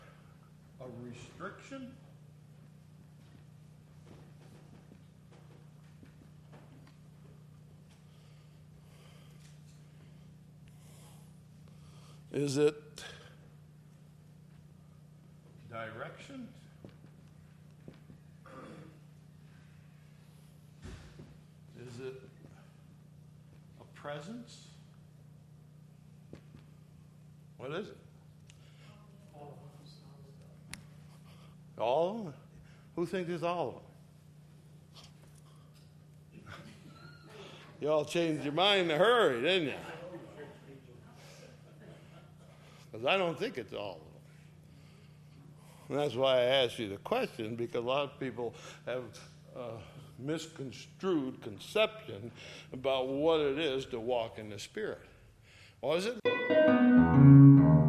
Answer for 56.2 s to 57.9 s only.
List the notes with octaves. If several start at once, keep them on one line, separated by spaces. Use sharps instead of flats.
B4
D#4
B3
E2
C#3
D#2